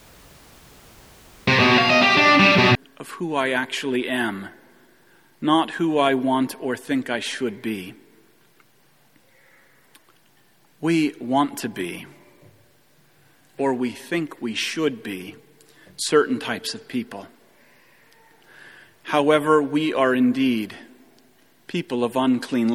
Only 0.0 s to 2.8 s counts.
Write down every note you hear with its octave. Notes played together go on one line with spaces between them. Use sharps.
C3
B2
F5
D#5
G4
D4
G3
B2